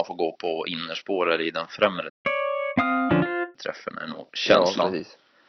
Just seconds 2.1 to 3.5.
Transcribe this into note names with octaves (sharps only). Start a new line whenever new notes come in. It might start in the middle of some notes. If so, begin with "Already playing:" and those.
C#5 D5
C4 F5 D#6 F6
D3 F3 C#4 D4 F4
F4 C5